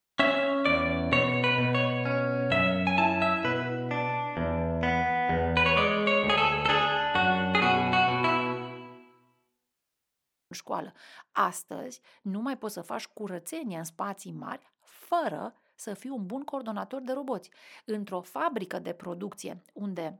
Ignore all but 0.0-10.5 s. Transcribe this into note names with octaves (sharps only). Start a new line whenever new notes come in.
C#4 E5
E2 D5
B2 C#5
B4
B2
C#5
C#4
F#2 E5
G#5
E4 A5
E5
B2 B4
D4
E2
B3
E2
B4
C#5
G#3 D5
C#5
D2
G#4
A4
A4
D4 G#4
F#2 F#4
G#4
B2 F#4
F#4
B2
E4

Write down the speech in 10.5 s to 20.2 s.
școală. Astăzi nu mai poți să faci curățenie în spații mari fără să fii un bun coordonator de roboți. Într-o fabrică de producție, unde